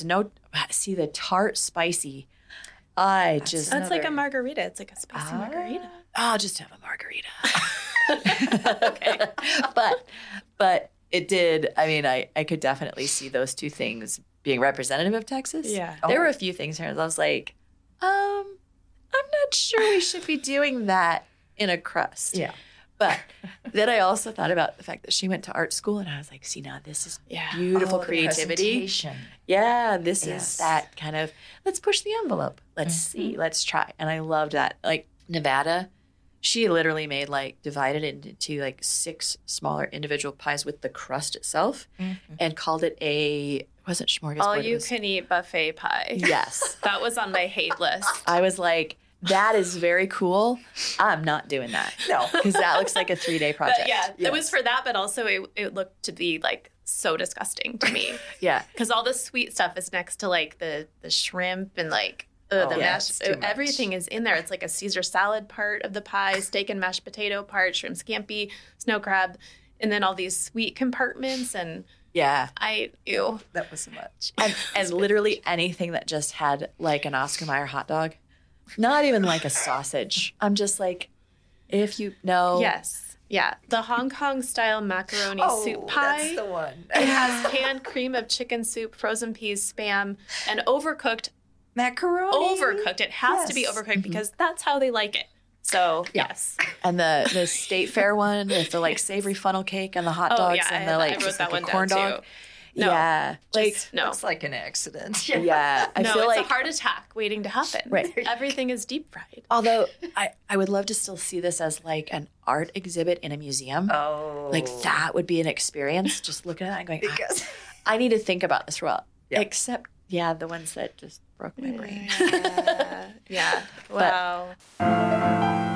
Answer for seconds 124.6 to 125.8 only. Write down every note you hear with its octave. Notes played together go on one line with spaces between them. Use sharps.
A2 F3 A3 F5
F5
E5
E5
A2 F3 A3 F5
G5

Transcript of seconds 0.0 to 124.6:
no, see the tart spicy, I just oh, That's like a margarita. It's like a spicy ah. margarita. Ah, I'll just have a margarita. okay. But but it did, I mean, I, I could definitely see those two things being representative of Texas. Yeah. There were a few things here. I was like, um, I'm not sure we should be doing that in a crust. Yeah. But then I also thought about the fact that she went to art school and I was like, see now this is Yeah. beautiful Oh, creativity. Yeah, this Yes. is that kind of let's push the envelope. Let's see, let's try. And I loved that. Like Nevada, she literally made like divided it into like six smaller individual pies with the crust itself and called it a wasn't smorgasbord. All you was- can eat buffet pie. Yes. That was on my hate list. I was like, that is very cool. I'm not doing that. No. Because that looks like a three day project. But yeah, it was for that, but also it, it looked to be like so disgusting to me Yeah. because all the sweet stuff is next to like the the shrimp and like uh, the Oh, yeah, mashed. too much. everything is in there. It's like a Caesar salad part of the pie, steak and mashed potato part, shrimp scampi, snow crab, and then all these sweet compartments. And Yeah. I ew. That was so much. and, and literally anything that just had like an Oscar Mayer hot dog, not even like a sausage. I'm just like, if you know, Yes, yeah, the Hong Kong style macaroni oh, soup pie. Oh, That's the one. It has canned cream of chicken soup, frozen peas, spam, and overcooked. Macaroni. Overcooked. It has to be Yes. overcooked mm-hmm. because that's how they like it. So yes. and the the state fair one with the like savory funnel cake and the hot Oh, dogs yeah, and the like I just that like one a corn down, dog. too. No, yeah, like Just- no, Looks like an accident. yeah, I no, feel it's like a heart attack waiting to happen. Right. Everything is deep fried. although I I would love to still see this as like an art exhibit in a museum. Oh. Like that would be an experience. Just looking at it and going, "Ah, Because I need to think about this for a while. Yeah. Except, yeah, the ones that just broke my brain. Yeah. Wow.